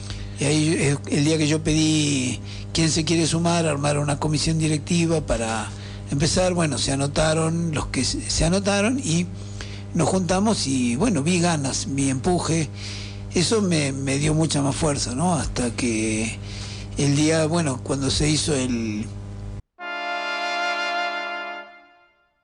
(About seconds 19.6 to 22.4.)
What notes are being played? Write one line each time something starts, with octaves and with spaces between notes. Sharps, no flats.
G#3 D4 E4 F4 F5